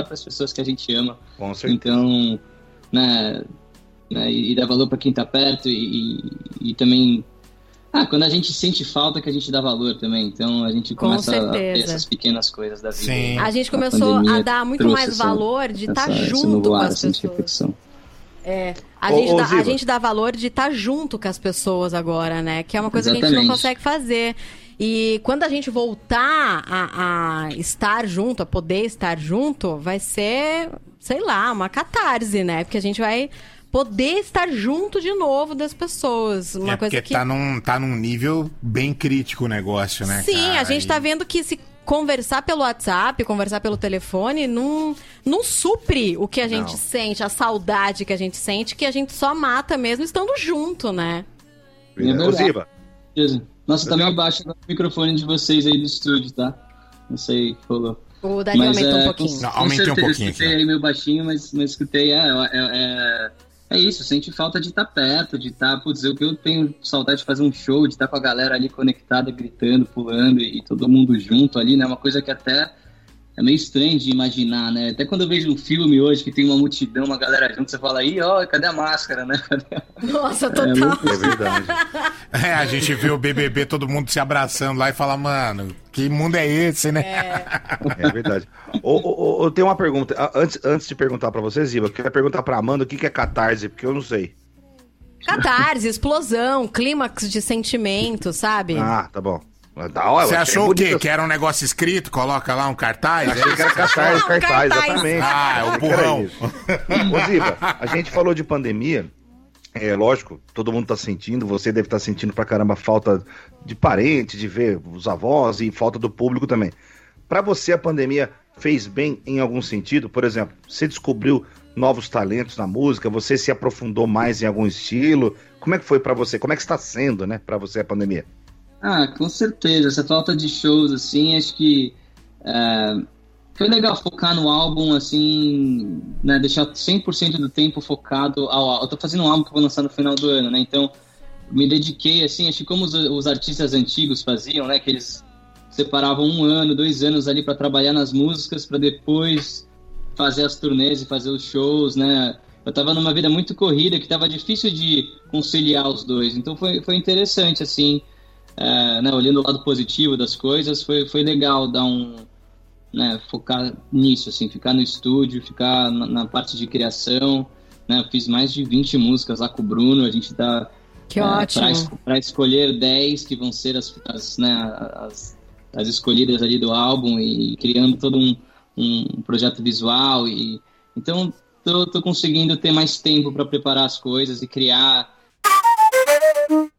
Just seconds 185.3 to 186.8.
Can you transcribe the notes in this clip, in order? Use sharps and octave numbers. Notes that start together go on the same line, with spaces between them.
D#6
D6
A#5
A5
C5
D5
D#5
D5
D#4